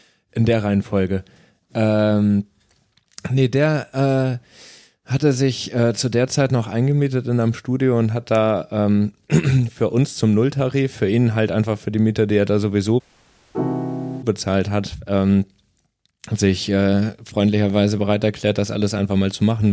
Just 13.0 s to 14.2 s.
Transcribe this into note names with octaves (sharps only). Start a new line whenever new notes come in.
C3 E3 D#4 F#4 A4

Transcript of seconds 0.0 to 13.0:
In der Reihenfolge. Ähm, nee, der äh, hatte sich äh, zu der Zeit noch eingemietet in einem Studio und hat da ähm, für uns zum Nulltarif, für ihn halt einfach für die Miete, die er da sowieso